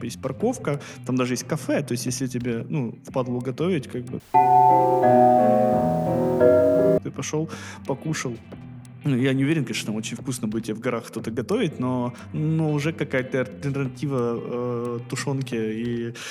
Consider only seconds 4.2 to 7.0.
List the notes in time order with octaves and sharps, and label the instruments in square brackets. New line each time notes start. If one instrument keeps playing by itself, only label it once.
[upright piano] C3 [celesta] F#5 A5
[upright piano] F#3 C4 E4 G4
[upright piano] B2 [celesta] D#5 F#5
[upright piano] A3 C4 F#4
E2
B2 F#3 C4 E4
[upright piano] F#2 [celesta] B4 D#5
[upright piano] E3 G3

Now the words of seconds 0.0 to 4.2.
есть парковка, там даже есть кафе, то есть если тебе, ну, впадло готовить, как бы